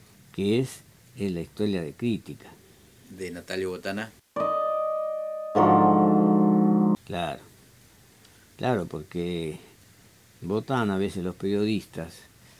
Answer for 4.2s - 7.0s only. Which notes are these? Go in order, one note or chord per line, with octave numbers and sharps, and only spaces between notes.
D5 D#5
G#2 D3 F3 F#3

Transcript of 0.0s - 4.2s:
que es, es la historia de crítica. De Natalio Botana.